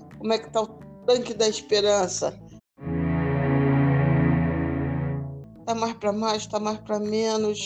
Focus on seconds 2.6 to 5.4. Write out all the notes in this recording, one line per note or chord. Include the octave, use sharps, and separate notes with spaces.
E2 C#3 E3